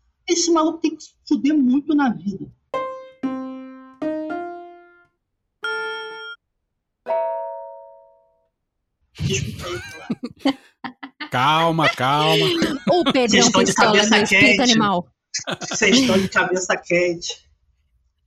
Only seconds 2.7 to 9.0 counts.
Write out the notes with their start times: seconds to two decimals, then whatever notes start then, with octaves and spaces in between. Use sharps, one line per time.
2.74 C5
3.23 C4
4.02 D#4
4.30 F4
5.64 A4 F6
7.06 B4 C#5 E5 A#5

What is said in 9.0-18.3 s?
Desculpa aí, Calma, calma. O Pedrão pistola no espírito animal. Vocês estão de cabeça quente.